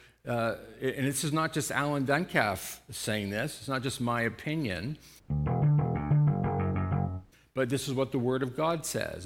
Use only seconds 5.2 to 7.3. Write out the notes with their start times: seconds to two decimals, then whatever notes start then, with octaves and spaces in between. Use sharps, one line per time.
5.30 D2
5.46 E1
5.62 D3
5.78 E1
5.95 D2
6.11 D3
6.27 F#1
6.43 F#1
6.59 F#2
6.75 F#2
6.91 F#1